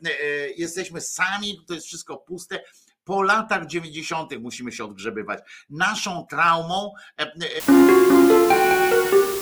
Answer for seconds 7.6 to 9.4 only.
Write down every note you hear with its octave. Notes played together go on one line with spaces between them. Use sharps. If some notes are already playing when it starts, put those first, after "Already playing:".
C#4 F4
F#4
C#4 F4
A4
F#4 G5
G5
A#4
G4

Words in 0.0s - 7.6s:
Jesteśmy sami, to jest wszystko puste po latach 90. musimy się odgrzebywać. Naszą traumą e, e,